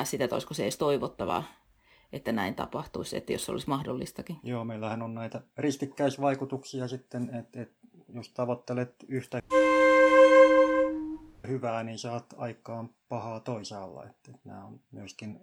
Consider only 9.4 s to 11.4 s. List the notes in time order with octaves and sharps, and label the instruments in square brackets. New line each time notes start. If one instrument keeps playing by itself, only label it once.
[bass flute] D#4 [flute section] C5 C6